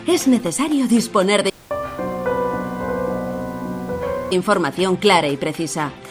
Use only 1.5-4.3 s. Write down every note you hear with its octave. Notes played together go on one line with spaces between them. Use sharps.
C2 D5
B2 F#3 C5
C2 B4
B2 F#3
C2 C5
B4
C5
B2 F#3
C2
B2 F#3
E2 B4
C#5
C5
B2